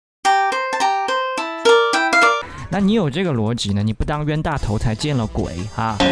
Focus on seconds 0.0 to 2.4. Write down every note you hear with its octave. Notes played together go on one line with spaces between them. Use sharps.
G4 A#5
C5
A5
G4 A#5
C5
E4 A5
A#4 D5
E4 G5
F5
A#4 D5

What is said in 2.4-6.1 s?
那你有这个逻辑呢？你不当冤大头才见了鬼哈！